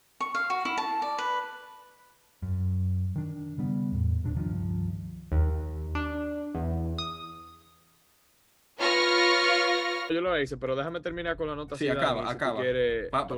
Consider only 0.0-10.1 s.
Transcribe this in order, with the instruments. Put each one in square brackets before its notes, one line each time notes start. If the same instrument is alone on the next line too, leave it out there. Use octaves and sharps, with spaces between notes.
[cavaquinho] C#6
F5
F#4
E4
A5
D5
B4
[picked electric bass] F#2
D#3 D4
C#3 G3 B3
E2 A2
D1 D#2 C3 D4
C#2 G2 D#3 F3
[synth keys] D#2
D4
E2
D#6
[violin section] F4 B4 C#5 C#6 F6 A#6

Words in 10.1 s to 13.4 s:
yo lo hice, pero déjame terminar con la nota. Sí, acaba, si acaba. quieres, Pa- tú